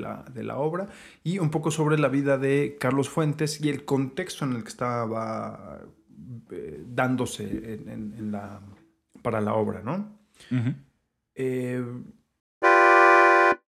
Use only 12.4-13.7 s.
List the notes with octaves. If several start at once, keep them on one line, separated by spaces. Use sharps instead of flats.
F4 G4 B4 D5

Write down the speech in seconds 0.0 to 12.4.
la, de la obra, y un poco sobre la vida de Carlos Fuentes y el contexto en el que estaba eh, dándose en- en- en la, para la obra, ¿no? Eh,